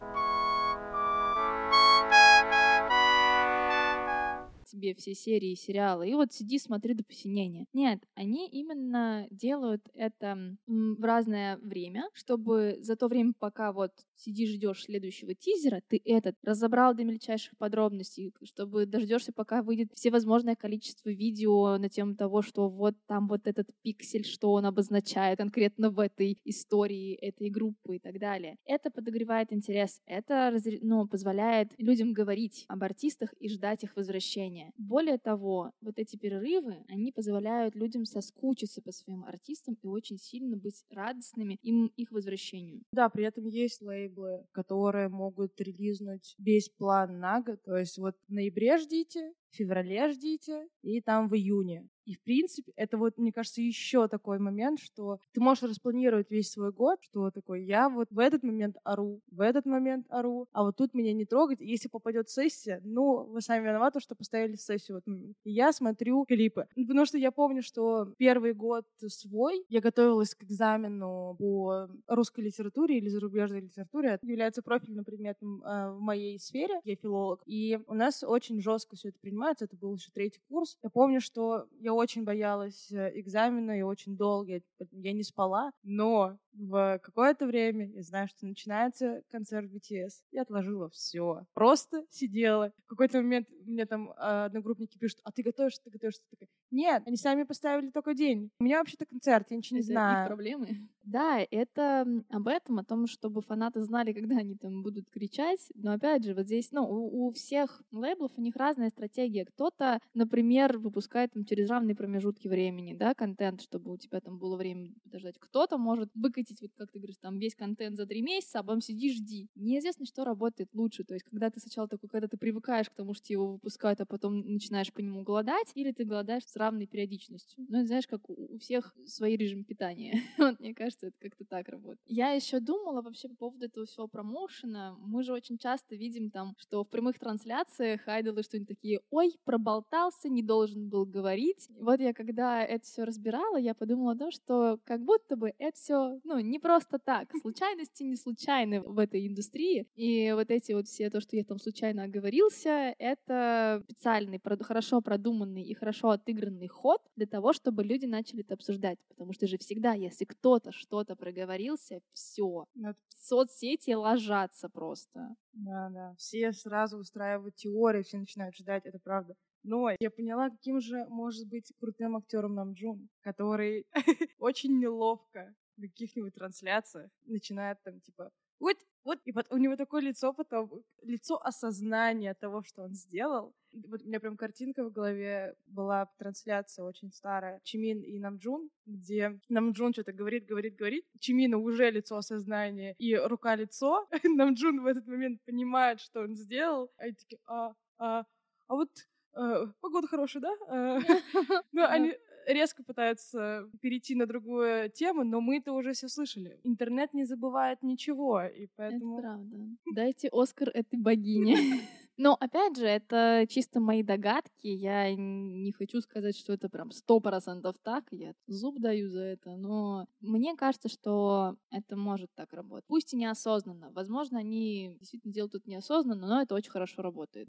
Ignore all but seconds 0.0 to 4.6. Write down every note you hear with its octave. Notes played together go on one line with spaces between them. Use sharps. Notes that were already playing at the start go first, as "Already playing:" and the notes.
Already playing: G#3 B3 E4
C#6
D6
A3 C#4 E4
C#6
G#5
G#5
B3 D4 F#4 B5
A5
G#5